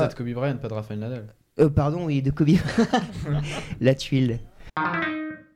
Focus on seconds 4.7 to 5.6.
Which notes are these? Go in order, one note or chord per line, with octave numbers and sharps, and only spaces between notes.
D#3
F3
E4
D#4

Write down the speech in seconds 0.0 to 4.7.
Décès de Kobe Bryant, pas de Rafael Nadal. Euh, pardon, oui, de Kobe. la tuile.